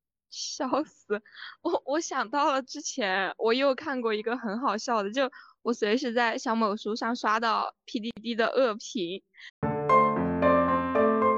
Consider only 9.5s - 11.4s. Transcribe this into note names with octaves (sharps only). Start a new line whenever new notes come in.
D3 A4 A5
A3 C5 C6
F2
C4 D5 D6
C4
A3 D5 D6
C5 C6